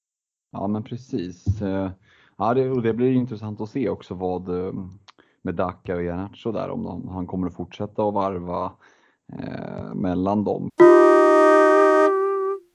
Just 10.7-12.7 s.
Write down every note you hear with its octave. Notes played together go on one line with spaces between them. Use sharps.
D#4 F4 G4